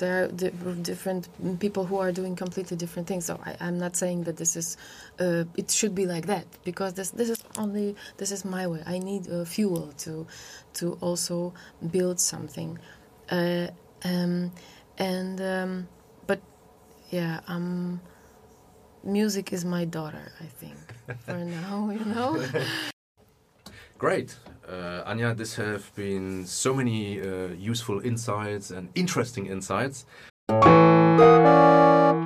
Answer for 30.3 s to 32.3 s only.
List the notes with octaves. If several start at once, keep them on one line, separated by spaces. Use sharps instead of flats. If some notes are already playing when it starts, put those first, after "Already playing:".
A2
E3 C#6
A#4 F5 F#5 D#6
C#4 D5